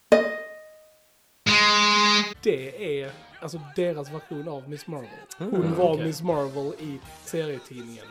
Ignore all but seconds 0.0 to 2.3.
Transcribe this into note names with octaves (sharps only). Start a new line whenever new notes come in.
D#5
G#3